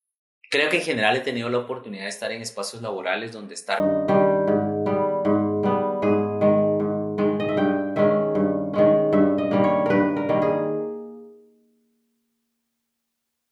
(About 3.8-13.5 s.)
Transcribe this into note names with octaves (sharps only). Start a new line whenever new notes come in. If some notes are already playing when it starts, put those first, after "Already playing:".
Already playing: G2 D#3 C#4 D#4
D#3 G3 G4
G#2
G3 B3
G#2
G3 B3
G#2 G#4
D#3 G#3
G#2
D#3 G#3
D#5
E5
G2 G5
D#3 G#3 C#4 E5
G2
D#3 G#3 C#4
G2 E5
D#5
D#3 G3 A#3
C#5
G2 A#4 B4
A#4
D#3 G3 A#3
G#4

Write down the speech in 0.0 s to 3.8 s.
creo que en general he tenido la oportunidad de estar en espacios laborales donde está